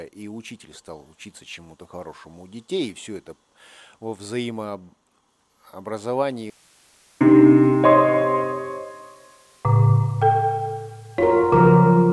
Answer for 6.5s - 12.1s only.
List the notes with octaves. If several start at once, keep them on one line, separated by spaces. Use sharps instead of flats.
C3 D4 D#4
C5 C#5 D#5 C6
A2 C#3
A4 G5
F4 F#4 A#4 C#5
C#3 F3 F#3 A#4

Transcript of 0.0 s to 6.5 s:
и учитель стал учиться чему-то хорошему у детей, и все это во взаимообразовании,